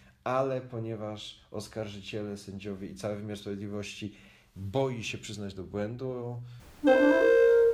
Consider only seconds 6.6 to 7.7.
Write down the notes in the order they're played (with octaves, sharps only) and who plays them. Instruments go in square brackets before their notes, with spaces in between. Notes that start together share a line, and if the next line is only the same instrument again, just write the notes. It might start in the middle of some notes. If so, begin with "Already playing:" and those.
[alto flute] D4
[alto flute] C4 [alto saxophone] C5
[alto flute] E4
D4
E4
A#4